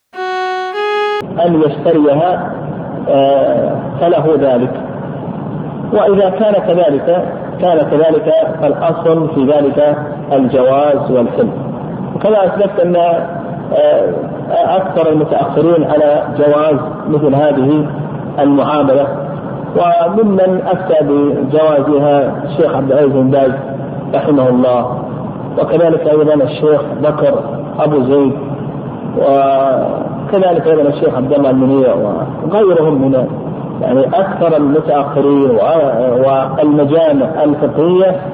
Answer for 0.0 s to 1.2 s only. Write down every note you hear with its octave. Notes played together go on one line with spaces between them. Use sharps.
F#4
G#4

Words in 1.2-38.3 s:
أن يشتريها آه، فله ذلك. وإذا كان كذلك كان كذلك فالأصل في ذلك الجواز والحل. وكما أسلفت أن آه، أكثر المتأخرين على جواز مثل هذه المعاملة. وممن أفتى بجوازها الشيخ عبد العزيز بن باز رحمه الله. وكذلك أيضا الشيخ بكر أبو زيد. وكذلك أيضا الشيخ عبد الله المنيع وغيرهم من يعني أكثر المتأخرين والمجامع الفقهية